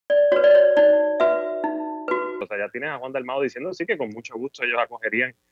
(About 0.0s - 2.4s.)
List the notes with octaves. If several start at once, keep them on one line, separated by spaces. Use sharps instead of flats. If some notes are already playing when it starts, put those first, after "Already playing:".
D5
F#4 B4 C#5
D5
C#5
D#4 D5
F#4 B4 E5
D#4
F#4 B4